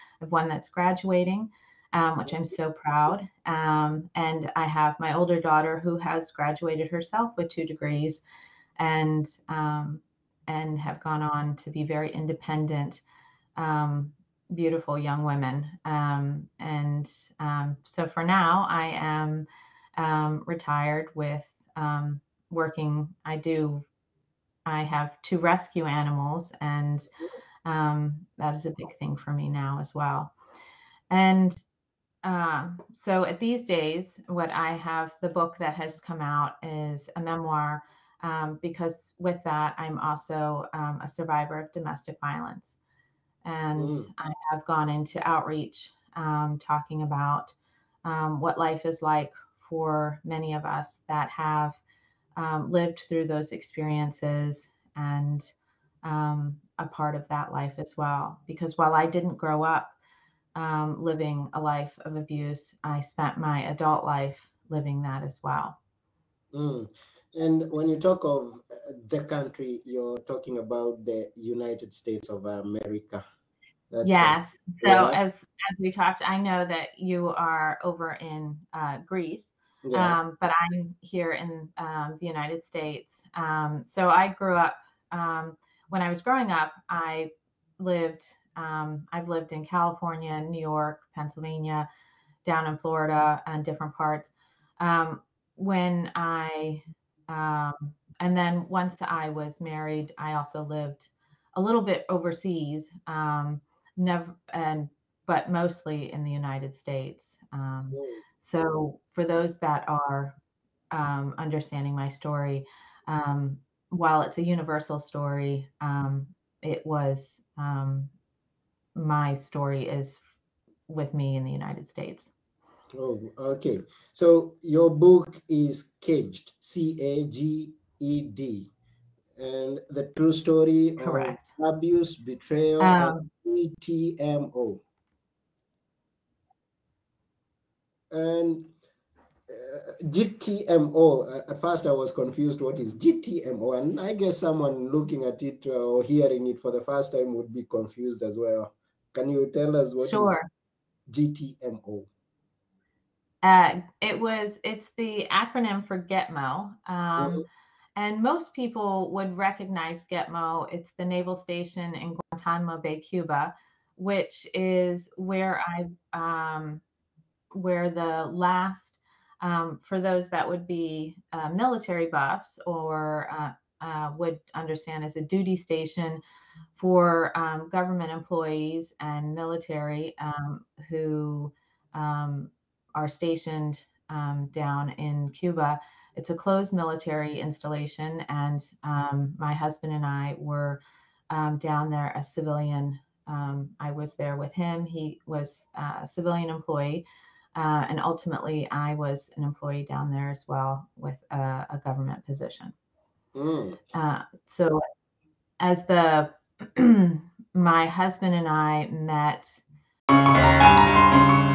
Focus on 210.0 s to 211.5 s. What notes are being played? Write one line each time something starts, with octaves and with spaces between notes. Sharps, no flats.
C#3 C#6
C#6
D#2
A#5
G2 G#5
A#5
G2
C6
C#3 C6
C#6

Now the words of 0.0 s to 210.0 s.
I have one that's graduating, um, which I'm so proud. Um, and I have my older daughter who has graduated herself with two degrees and um, and have gone on to be very independent um, beautiful young women. Um, and um, so for now, I am um, retired with um, working. I do, I have two rescue animals, and um, that is a big thing for me now as well. And uh, so at these days, what I have, the book that has come out is a memoir. Um, because with that, I'm also a survivor of domestic violence and mm. I have gone into outreach um, talking about um, what life is like for many of us that have um, lived through those experiences and um, a part of that life as well. Because while I didn't grow up um, living a life of abuse, I spent my adult life living that as well. Mm. And when you talk of uh, the country, you're talking about the United States of America. That's yes. so yeah. as as we talked, I know that you are over in uh, Greece, yeah. um, but I'm here in um, the United States. Um, so I grew up. Um, when I was growing up, I lived. Um, I've lived in California, New York, Pennsylvania, down in Florida, and different parts. Um, when I and then once I was married, I also lived a little bit overseas. Um, never and but mostly in the United States. Um, so for those that are um, understanding my story. Um, while it's a universal story, um, it was um, my story is with me in the United States. Oh, okay. So your book is Caged, C A G E D, and the true story Correct. of abuse, betrayal, Um, and GTMO. And uh, GTMO, uh, at first I was confused what is GTMO, and I guess someone looking at it uh, or hearing it for the first time would be confused as well. Can you tell us what sure. is GTMO? Uh, it was it's the acronym for Gitmo. Um, Mhm. And most people would recognize Gitmo. It's the naval station in Guantanamo Bay, Cuba, which is where I um, where the last um, for those that would be uh, military buffs or uh, uh, would understand as a duty station for um, government employees and military um, who um, are stationed um, down in Cuba. It's a closed military installation, and um, my husband and I were um, down there as civilian. Um, I was there with him. He was uh, a civilian employee, uh, and ultimately, I was an employee down there as well with a, a government position. Mm. Uh, so, as the my husband and I met